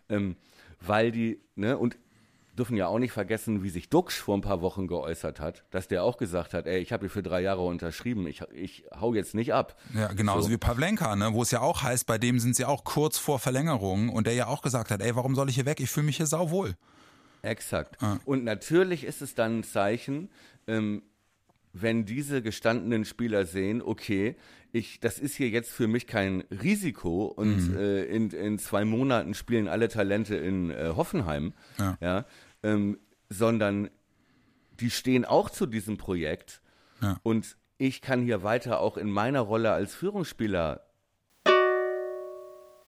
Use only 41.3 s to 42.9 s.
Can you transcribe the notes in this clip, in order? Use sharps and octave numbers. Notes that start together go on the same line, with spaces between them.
F#4 D5 D#5